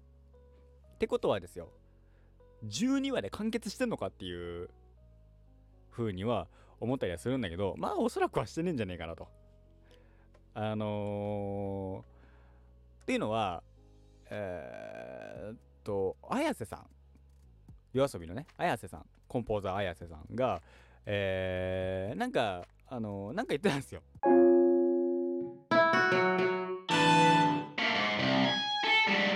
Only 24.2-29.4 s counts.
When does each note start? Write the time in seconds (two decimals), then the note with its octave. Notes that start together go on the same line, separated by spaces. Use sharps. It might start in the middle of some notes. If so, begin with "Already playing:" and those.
24.23 C4 F4 C#5 G#5
25.71 E4
25.93 F#4
26.12 F#3
26.38 F#3
26.90 A2 D3 E3 B4 A5
27.79 A3 A#3
27.95 G#2
28.19 C2
28.45 G#5
28.84 A4
29.07 G#2 G3